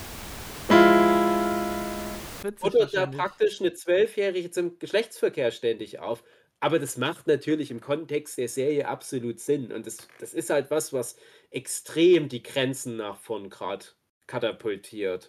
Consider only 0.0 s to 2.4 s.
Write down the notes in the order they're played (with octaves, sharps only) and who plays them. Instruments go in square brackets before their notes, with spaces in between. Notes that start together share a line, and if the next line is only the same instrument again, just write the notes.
[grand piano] F3 G#3 E4 F4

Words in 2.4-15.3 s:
witzig. fordert da praktisch eine Zwölfjährige zum Geschlechtsverkehr ständig auf. Aber das macht natürlich im Kontext der Serie absolut Sinn. Und das, das ist halt was, was extrem die Grenzen nach vorn gerade katapultiert.